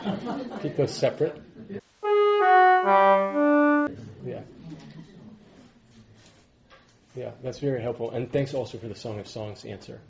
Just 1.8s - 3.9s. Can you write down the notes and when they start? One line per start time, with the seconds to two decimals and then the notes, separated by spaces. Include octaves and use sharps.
2.04 G#4
2.41 F#4
2.85 G3
3.31 D4